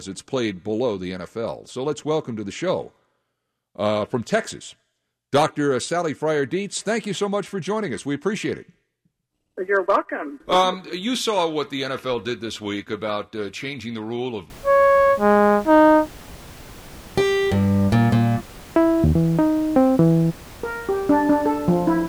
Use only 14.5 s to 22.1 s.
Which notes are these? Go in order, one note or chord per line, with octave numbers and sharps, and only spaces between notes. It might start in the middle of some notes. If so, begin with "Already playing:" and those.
C#5
G#3
D#4
G4
G2
A#2
A#2
E4
D#2
E3
D#4
C4
E3
A#4
G4
D4
D4
A4
F3
E4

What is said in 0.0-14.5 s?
as it's played below the NFL. So let's welcome to the show uh, from Texas, Dr. Sally Fryer Dietz. Thank you so much for joining us. We appreciate it. You're welcome. Um, you saw what the NFL did this week about uh, changing the rule of